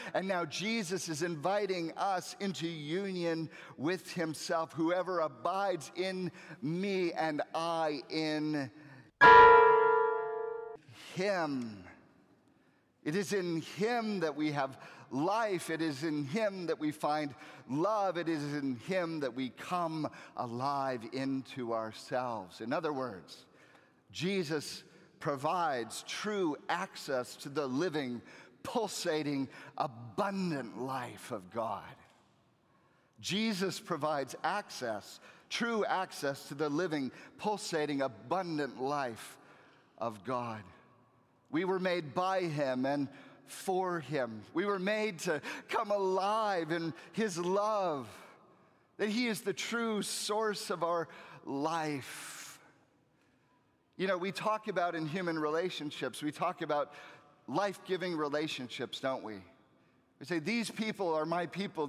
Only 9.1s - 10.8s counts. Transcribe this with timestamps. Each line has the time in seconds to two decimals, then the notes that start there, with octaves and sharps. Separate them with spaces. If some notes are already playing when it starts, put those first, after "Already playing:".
9.21 A4 A#4 F5 B5 D6 G#6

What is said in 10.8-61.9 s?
him It is in Him that we have life. It is in Him that we find love. It is in Him that we come alive into ourselves. In other words, Jesus provides true access to the living, pulsating, abundant life of God. Jesus provides access, true access to the living, pulsating, abundant life of God. We were made by Him and for Him. We were made to come alive in His love, that He is the true source of our life. You know, we talk about in human relationships, we talk about life giving relationships, don't we? We say, These people are my people.